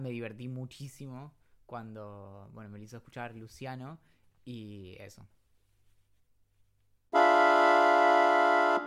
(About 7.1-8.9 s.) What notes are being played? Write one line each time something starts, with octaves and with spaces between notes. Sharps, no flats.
D4 F4 G#4 E5 F5 B5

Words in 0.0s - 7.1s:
me divertí muchísimo cuando, bueno, me lo hizo escuchar Luciano y eso.